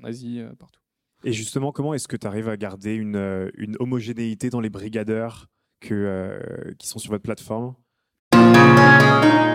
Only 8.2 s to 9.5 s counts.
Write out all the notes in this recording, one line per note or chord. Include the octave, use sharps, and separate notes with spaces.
A#2 F3
C#3
C#4
G#3
D#4